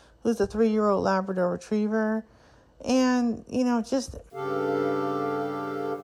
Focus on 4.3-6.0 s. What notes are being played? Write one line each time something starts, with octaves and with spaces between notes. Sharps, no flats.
G2 C#3 G4 A4 F5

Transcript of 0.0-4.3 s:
who's a three year old Labrador retriever, and, you know, just